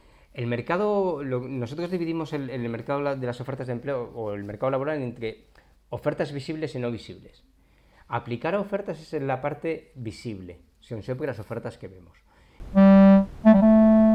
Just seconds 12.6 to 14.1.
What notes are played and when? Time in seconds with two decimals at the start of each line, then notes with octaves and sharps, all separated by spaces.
12.75 G3
13.45 A3
13.54 G3
13.62 A3